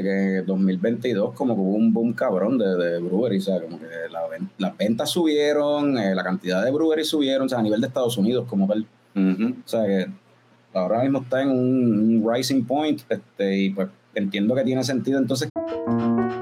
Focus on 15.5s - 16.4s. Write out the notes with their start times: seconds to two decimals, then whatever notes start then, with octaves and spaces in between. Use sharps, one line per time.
15.56 E4
15.72 A#4
15.87 A#2
16.02 A#2
16.18 F#4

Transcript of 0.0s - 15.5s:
que en 2022 como que hubo un boom cabrón de, de breweries, o sea, como que la ven- las ventas subieron, eh, la cantidad de breweries subieron, o sea, a nivel de Estados Unidos como tal. O sea que ahora mismo está en un, un rising point este, y pues entiendo que tiene sentido entonces